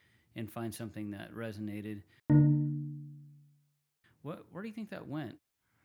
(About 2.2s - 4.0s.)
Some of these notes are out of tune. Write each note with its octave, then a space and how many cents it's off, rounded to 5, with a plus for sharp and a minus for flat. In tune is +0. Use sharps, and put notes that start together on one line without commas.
D3 -20 A#3 +0 D4 +40